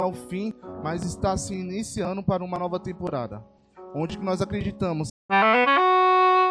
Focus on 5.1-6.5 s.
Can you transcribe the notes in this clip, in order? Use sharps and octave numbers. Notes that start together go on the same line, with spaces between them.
G3
A3
B3
C#4
F#4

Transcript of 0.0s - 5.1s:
o fim, mas está se iniciando para uma nova temporada. Onde nós acreditamos